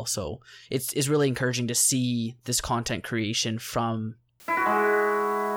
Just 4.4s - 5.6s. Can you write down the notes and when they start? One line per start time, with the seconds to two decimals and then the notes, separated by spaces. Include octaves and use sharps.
4.48 E4
4.57 F#4
4.66 G#3